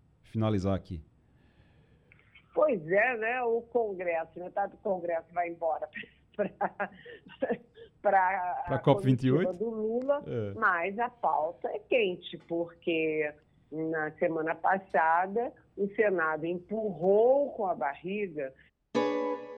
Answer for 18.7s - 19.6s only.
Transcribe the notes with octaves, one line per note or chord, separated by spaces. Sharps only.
D4 G#4 B4 C#5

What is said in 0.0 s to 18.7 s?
finalizar aqui? Pois é, né? O congresso, metade do congresso vai embora para a COP28 do Lula, é. mas a pauta é quente, porque na semana passada o Senado empurrou com a barriga